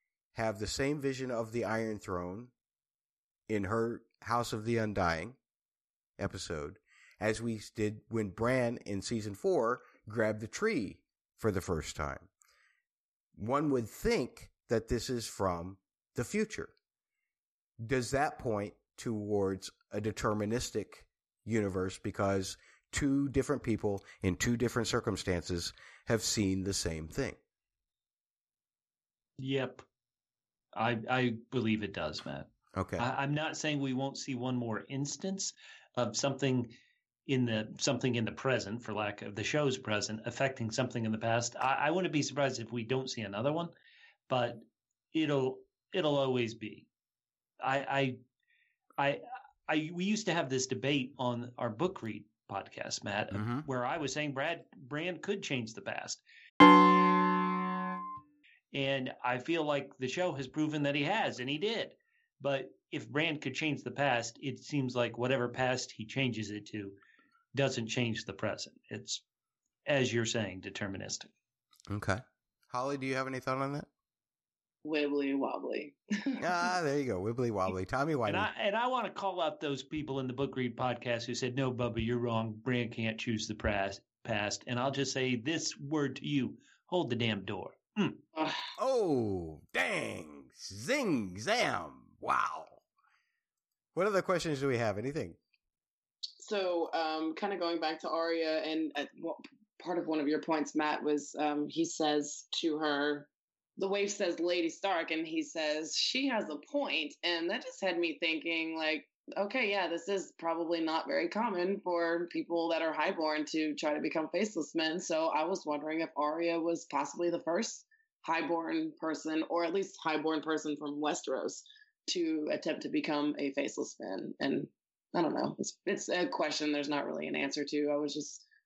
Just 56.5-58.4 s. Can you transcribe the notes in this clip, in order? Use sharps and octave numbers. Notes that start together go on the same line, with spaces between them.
F#3 D4 B4 A5 C6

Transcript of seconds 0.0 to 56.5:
have the same vision of the Iron Throne in her House of the Undying episode as we did when Bran in season four grabbed the tree for the first time. One would think that this is from the future. Does that point towards a deterministic universe because two different people in two different circumstances have seen the same thing? Yep. I I believe it does, Matt. Okay. I, am not saying we won't see one more instance of something in the something in the present, for lack of the show's present, affecting something in the past. I, I wouldn't be surprised if we don't see another one, but it'll it'll always be. I I I, I we used to have this debate on our book read podcast, Matt, mm-hmm. where I was saying Brad Bran could change the past.